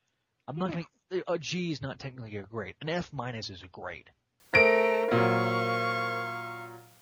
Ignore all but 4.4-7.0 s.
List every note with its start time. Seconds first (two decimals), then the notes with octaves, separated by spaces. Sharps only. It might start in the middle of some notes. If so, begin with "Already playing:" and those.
4.54 A3 A#4 C5 A#5 A#6 D7
5.11 A#2 F#3 F5 C#6